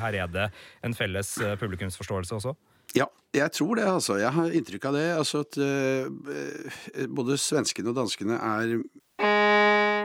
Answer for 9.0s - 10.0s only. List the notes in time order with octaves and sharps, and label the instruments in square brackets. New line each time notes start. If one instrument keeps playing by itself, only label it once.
[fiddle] G#3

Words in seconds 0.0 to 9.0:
Her er det en felles eh, publikumsforståelse også? Ja, jeg tror det. altså. Jeg har inntrykk av det. altså at uh, Både svenskene og danskene er